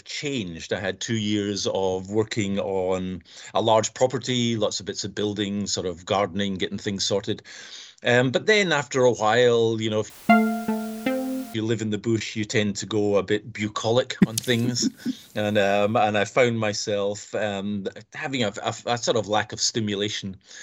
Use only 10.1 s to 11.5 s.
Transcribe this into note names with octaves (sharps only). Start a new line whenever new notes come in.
A3 F5
A3
C4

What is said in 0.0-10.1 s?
changed. I had two years of working on a large property, lots of bits of building, sort of gardening, getting things sorted. Um, but then after a while, you know, if